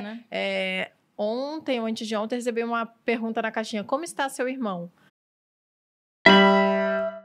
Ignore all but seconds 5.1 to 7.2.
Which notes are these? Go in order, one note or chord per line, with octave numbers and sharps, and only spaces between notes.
G3 E5 B5